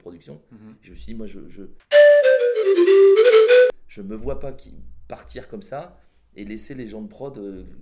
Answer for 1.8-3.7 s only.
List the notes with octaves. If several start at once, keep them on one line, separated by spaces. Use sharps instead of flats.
D5
C5
B4
A4
G4
F4
G4
A4
B4
A4
B4